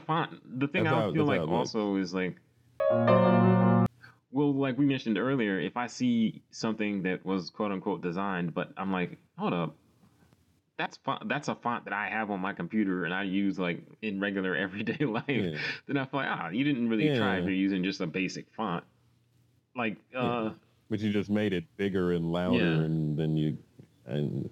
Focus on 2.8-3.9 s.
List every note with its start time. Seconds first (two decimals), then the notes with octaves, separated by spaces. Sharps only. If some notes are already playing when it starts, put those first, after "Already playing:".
Already playing: C#5 D#5
2.90 A#2
3.07 F#3 C5 D5
3.25 A#2
3.43 F#3
3.61 A#2